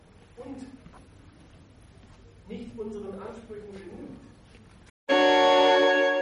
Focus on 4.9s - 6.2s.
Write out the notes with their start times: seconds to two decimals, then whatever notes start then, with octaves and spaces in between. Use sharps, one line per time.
5.09 D4 F#4 A#4 C#5